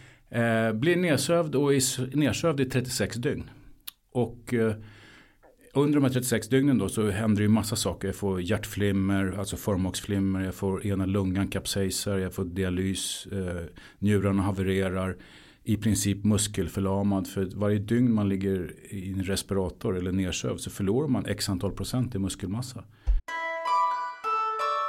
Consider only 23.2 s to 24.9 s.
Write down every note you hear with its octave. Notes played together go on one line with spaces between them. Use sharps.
E4
B5 D6
F#6
A4
D5 C#6 E6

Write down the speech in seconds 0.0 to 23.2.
Eh, blir nedsövd och är nedsövd i 36 dygn. Och eh, under de här 36 dygnen då så händer det ju massa saker. Jag får hjärtflimmer, alltså förmaksflimmer, jag får ena lungan kapsejsar, jag får dialys, eh, njurarna havererar. I princip muskelförlamad för varje dygn man ligger i en respirator eller nedsövd så förlorar man x antal procent i muskelmassa.